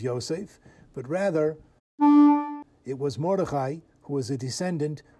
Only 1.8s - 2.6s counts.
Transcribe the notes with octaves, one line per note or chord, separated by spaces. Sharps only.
D4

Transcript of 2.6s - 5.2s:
it was Mordechai, who was a descendant